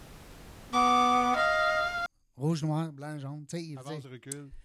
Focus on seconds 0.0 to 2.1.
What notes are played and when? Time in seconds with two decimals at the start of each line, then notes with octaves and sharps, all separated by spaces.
0.73 B3 D6
1.36 D#5 F5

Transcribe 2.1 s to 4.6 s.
rouge, noir, blanc, jaune. Avance, recule.